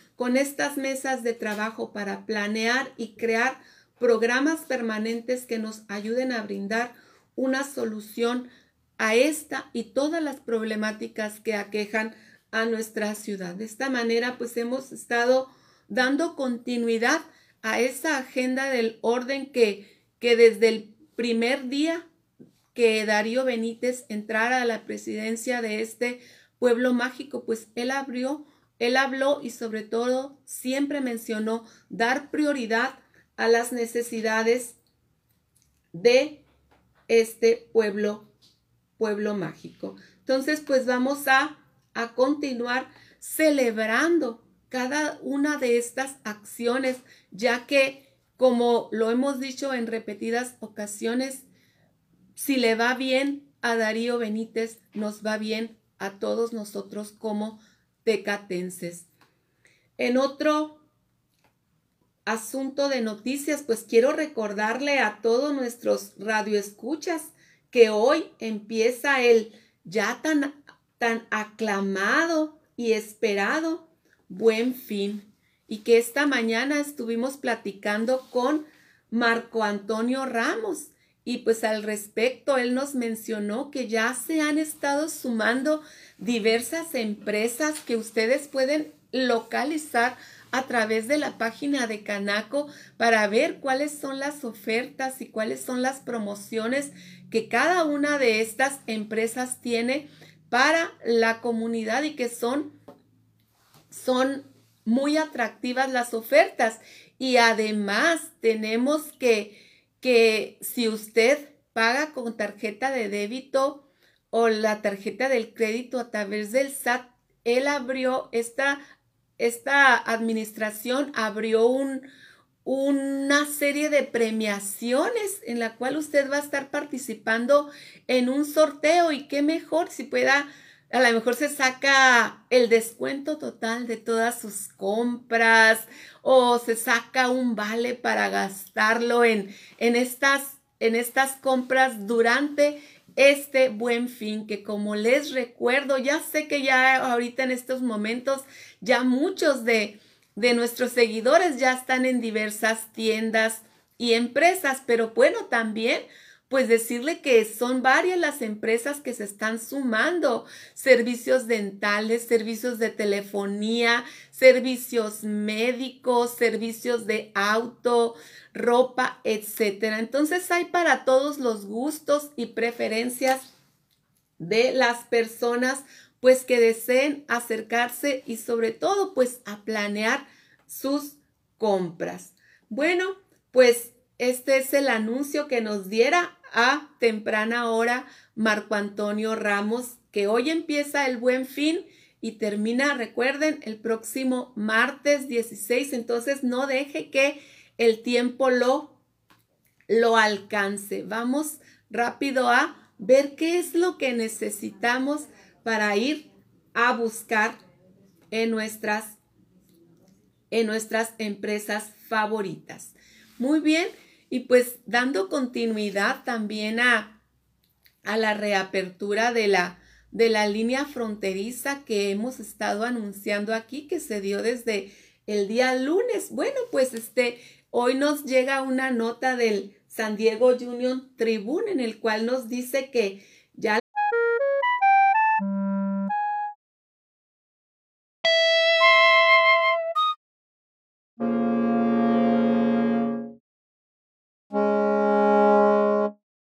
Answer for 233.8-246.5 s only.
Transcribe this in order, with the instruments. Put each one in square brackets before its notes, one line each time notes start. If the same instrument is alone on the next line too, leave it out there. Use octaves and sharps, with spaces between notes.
[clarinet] G#5
A#4
C#5
B5
G5
A5
G3
G#5
[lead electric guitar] E5
[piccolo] C6
D#6
[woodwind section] F2 C#3 F3 A#3
[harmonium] G#3 C#4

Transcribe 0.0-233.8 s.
con estas mesas de trabajo para planear y crear programas permanentes que nos ayuden a brindar una solución a esta y todas las problemáticas que aquejan a nuestra ciudad. De esta manera, pues hemos estado dando continuidad a esa agenda del orden que, que desde el primer día que Darío Benítez entrara a la presidencia de este pueblo mágico, pues él abrió, él habló y sobre todo siempre mencionó dar prioridad a las necesidades de este pueblo, pueblo mágico. Entonces, pues vamos a, a continuar celebrando cada una de estas acciones, ya que, como lo hemos dicho en repetidas ocasiones, si le va bien a Darío Benítez, nos va bien a todos nosotros como tecatenses. En otro asunto de noticias, pues quiero recordarle a todos nuestros radioescuchas que hoy empieza el ya tan, tan aclamado y esperado buen fin y que esta mañana estuvimos platicando con Marco Antonio Ramos, y pues al respecto, él nos mencionó que ya se han estado sumando diversas empresas que ustedes pueden localizar a través de la página de Canaco para ver cuáles son las ofertas y cuáles son las promociones que cada una de estas empresas tiene para la comunidad y que son, son muy atractivas las ofertas. Y además tenemos que que si usted paga con tarjeta de débito o la tarjeta del crédito a través del SAT, él abrió esta, esta administración abrió un, una serie de premiaciones en la cual usted va a estar participando en un sorteo y qué mejor si pueda a lo mejor se saca el descuento total de todas sus compras o se saca un vale para gastarlo en, en, estas, en estas compras durante este buen fin que como les recuerdo, ya sé que ya ahorita en estos momentos ya muchos de, de nuestros seguidores ya están en diversas tiendas y empresas, pero bueno, también pues decirle que son varias las empresas que se están sumando, servicios dentales, servicios de telefonía, servicios médicos, servicios de auto, ropa, etcétera. Entonces hay para todos los gustos y preferencias de las personas pues que deseen acercarse y sobre todo pues a planear sus compras. Bueno, pues este es el anuncio que nos diera a temprana hora Marco Antonio Ramos, que hoy empieza el buen fin y termina, recuerden, el próximo martes 16. Entonces no deje que el tiempo lo, lo alcance. Vamos rápido a ver qué es lo que necesitamos para ir a buscar en nuestras, en nuestras empresas favoritas. Muy bien, y pues dando continuidad también a, a la reapertura de la, de la línea fronteriza que hemos estado anunciando aquí, que se dio desde el día lunes. Bueno, pues este, hoy nos llega una nota del San Diego Union Tribune en el cual nos dice que ya